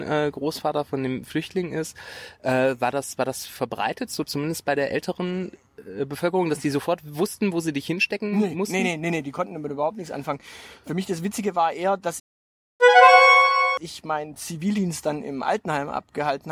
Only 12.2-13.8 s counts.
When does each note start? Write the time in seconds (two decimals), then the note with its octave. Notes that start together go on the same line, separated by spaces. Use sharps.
12.82 B4
12.88 G#5
12.95 F#5
13.01 C5
13.07 C#6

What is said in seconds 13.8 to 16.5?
ich meinen Zivildienst dann im Altenheim abgehalten